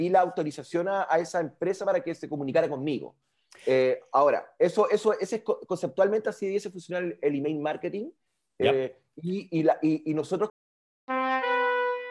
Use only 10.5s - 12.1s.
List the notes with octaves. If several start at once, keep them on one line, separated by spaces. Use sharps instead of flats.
C4
B4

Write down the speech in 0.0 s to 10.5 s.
di la autorización a, esa empresa para que se comunicara conmigo. Eh, ahora, eso, eso, ese, conceptualmente así debiese funcionar el, email marketing. Eh, y, y, y, nosotros